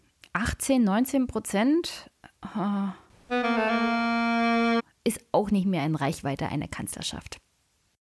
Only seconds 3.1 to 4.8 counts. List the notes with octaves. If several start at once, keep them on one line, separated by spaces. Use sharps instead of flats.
B3
A#3
A3
A#3